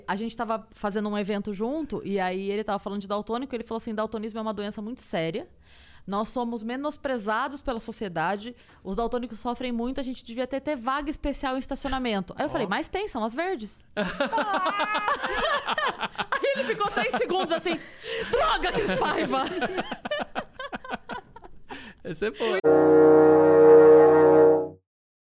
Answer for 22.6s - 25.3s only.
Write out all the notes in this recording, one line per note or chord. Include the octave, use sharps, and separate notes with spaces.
F#2 D#3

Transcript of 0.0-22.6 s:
A gente tava fazendo um evento junto, e aí ele tava falando de daltônico, e ele falou assim: daltonismo é uma doença muito séria. Nós somos menosprezados pela sociedade. Os daltônicos sofrem muito. A gente devia ter, ter vaga especial em estacionamento. Aí eu falei, mas tem, são as verdes. Aí ele ficou três segundos assim: Droga, Cris Paiva! Essa é boa.